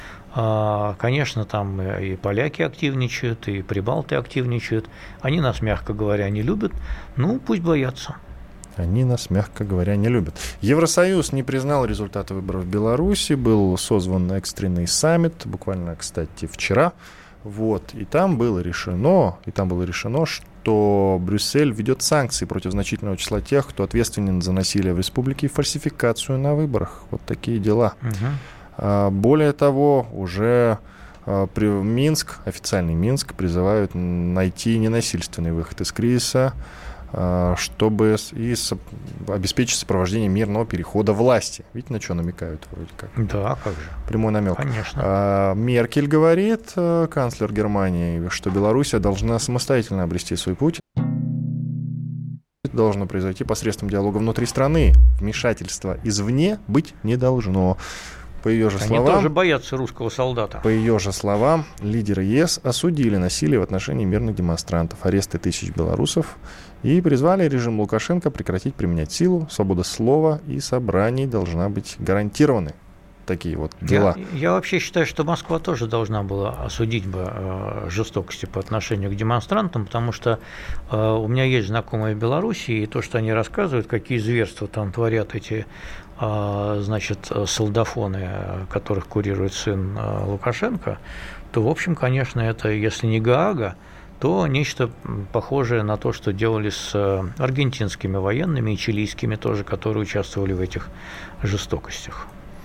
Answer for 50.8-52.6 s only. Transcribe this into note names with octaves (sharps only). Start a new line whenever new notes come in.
B2 D#3 A#3 C4